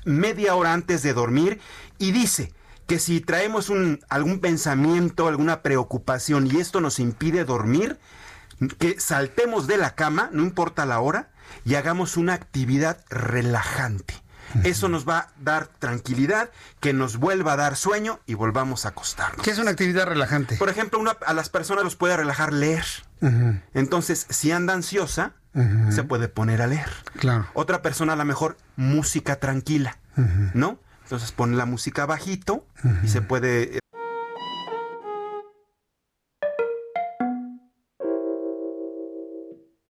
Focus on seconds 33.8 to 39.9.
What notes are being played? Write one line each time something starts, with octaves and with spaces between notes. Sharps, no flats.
A#4
B5
A#4
G#4
D5
A#4
F5
B3
E4 G4 A#4 C5 C#5